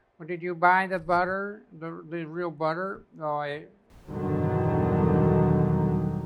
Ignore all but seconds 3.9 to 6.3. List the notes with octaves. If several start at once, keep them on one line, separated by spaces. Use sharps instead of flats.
E2 G2 B2 D3 D#3 F#3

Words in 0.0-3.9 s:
Well, did you buy the butter, the the real butter? No, I,